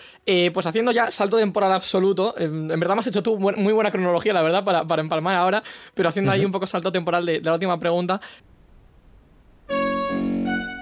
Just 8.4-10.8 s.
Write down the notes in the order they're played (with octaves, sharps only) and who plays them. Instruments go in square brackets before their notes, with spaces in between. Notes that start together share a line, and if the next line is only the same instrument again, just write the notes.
[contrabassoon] F#1 [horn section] C#5
[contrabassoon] F#1
[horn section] F#5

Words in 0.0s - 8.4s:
Eh, pues haciendo ya salto temporal absoluto, eh, en verdad me has hecho tú muy buena cronología, la verdad, para, para empalmar ahora, pero haciendo uh -huh. ahí un poco salto temporal de, de la última pregunta,